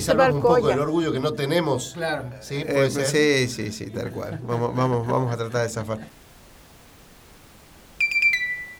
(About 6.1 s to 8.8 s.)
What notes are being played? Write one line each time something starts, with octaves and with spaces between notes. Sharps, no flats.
D7
D7
D7
B6